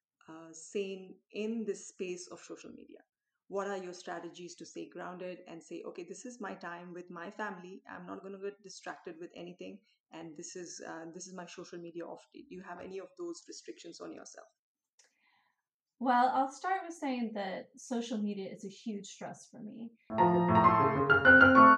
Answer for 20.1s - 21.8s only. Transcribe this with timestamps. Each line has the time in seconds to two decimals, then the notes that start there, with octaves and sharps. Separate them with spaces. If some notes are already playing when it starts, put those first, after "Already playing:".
Already playing: A2
20.18 F3 A#5
20.33 F3
20.48 A2
20.55 A#5
20.64 A3 C6
20.80 C#3
20.95 C#3
21.09 C#3 F6
21.25 C4 F#6
21.40 C4 F6
21.55 A3 C#6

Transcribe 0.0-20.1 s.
uh, sane in this space of social media what are your strategies to stay grounded and say okay this is my time with my family i'm not going to get distracted with anything and this is uh, this is my social media off do you have any of those restrictions on yourself well, I'll start with saying that social media is a huge stress for me.